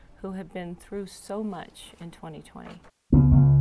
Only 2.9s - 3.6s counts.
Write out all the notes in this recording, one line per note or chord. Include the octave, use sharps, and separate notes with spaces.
C#2 B3
C#2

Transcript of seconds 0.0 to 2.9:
who have been through so much in 2020.